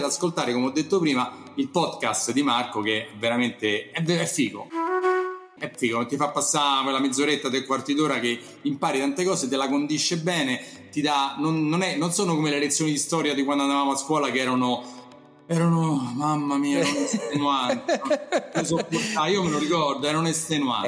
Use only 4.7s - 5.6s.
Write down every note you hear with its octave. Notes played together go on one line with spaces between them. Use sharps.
E4
F#4
F#4